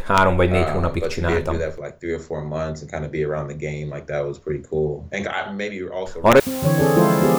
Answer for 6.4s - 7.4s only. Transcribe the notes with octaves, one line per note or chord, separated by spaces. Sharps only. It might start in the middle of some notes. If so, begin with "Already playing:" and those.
C4
D3 E3 C#5
C4 G#4 A4 D5
F3 G#3 E4 F4 A4 C5
B3 G4 G#4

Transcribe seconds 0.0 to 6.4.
három vagy négy hónapig csináltam. Arra